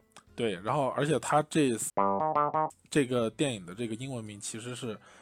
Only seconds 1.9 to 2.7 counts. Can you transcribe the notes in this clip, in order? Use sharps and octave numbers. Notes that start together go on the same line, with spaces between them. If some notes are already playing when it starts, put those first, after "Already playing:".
G2
D#3
D3
D#3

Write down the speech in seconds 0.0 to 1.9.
对，然后而且它这